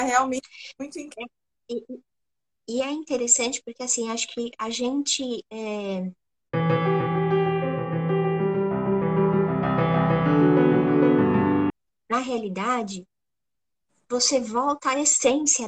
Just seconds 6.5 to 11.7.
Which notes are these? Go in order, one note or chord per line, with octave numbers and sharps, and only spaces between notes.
E3
E3
G4
E3
G4
G4
G4
C4
E3
E3
G4
G4
G3
G3
C2
G3
E3
G3
G3
C2
C2
E3
C2
E3
D3
F#3
B3
F#3
D3
B3
G2
G2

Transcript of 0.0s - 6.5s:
realmente muito incrível. E é interessante porque assim, acho que a gente é,